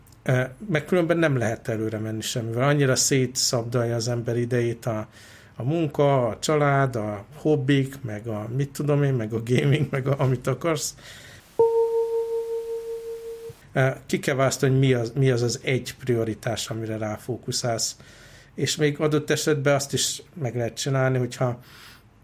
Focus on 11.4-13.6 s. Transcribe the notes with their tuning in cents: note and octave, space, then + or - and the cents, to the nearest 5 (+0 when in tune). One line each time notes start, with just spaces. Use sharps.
A#4 -30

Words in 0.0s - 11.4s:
Meg különben nem lehet előre menni semmivel. Annyira szétszabdalja az ember idejét a, a munka, a család, a hobbik, meg a mit tudom én, meg a gaming, meg a, amit akarsz.